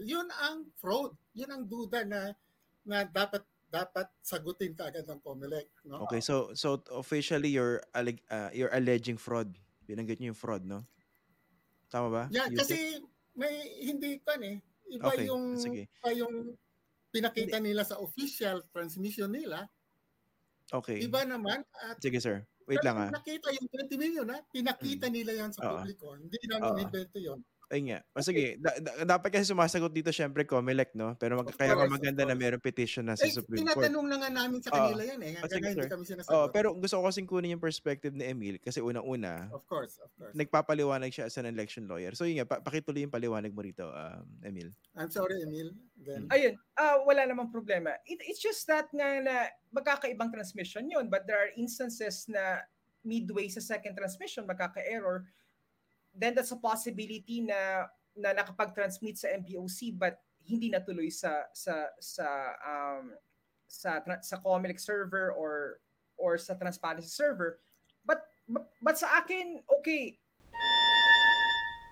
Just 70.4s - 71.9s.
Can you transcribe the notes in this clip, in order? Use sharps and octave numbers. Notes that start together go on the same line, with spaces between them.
A#5 A6